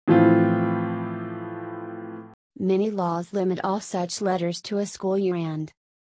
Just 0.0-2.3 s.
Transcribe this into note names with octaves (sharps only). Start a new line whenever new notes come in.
A2 E3 F3 C4 F4